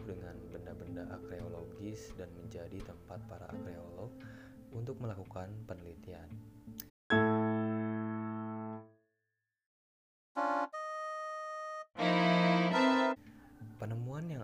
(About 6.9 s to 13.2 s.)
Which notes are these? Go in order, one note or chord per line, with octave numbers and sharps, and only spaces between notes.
A2 A4 G#6
C#4 D4 F4
D#5
F3 A#3 D#4 E4
C4 D#4 A#4 B4 E5 A5